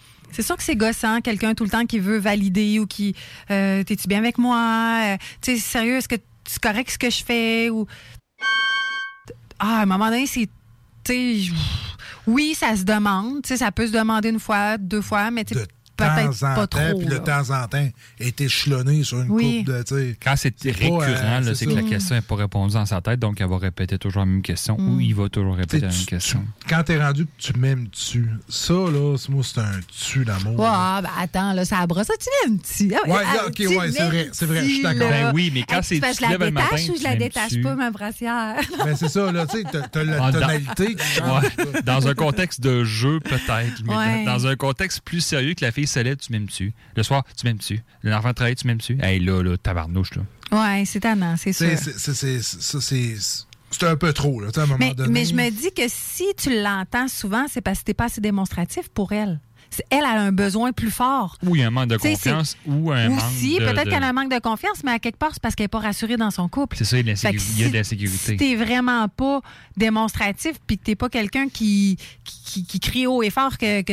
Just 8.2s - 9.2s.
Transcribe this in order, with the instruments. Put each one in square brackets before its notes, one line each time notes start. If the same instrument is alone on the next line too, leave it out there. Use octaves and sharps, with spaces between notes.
[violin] C#6 G6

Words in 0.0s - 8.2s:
C'est sûr que c'est gossant, quelqu'un tout le temps qui veut valider ou qui euh, t'es-tu bien avec moi? Euh, tu sais, sérieux, est-ce que c'est correct ce que je fais? Ou